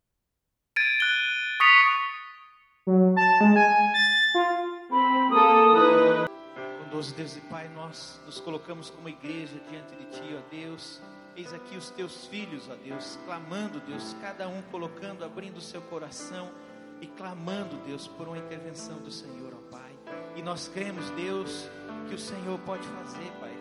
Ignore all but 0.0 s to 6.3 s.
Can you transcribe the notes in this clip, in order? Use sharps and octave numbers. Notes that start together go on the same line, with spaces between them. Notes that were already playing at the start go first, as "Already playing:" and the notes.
G#6 A6 D7 D#7
F#6 G7
C#6 D#6 A6 B6 C#7 F7
F#3
A5
G#3
G#5
A6
F4
C4 B5
A#3 A4 D#6
E3 D#4 B4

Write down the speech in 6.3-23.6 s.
Bondoso Deus e Pai, nós nos colocamos como igreja diante de Ti, ó Deus. Eis aqui os Teus filhos, ó Deus, clamando, Deus, cada um colocando, abrindo o seu coração e clamando, Deus, por uma intervenção do Senhor, ó Pai. E nós cremos, Deus, que o Senhor pode fazer, Pai.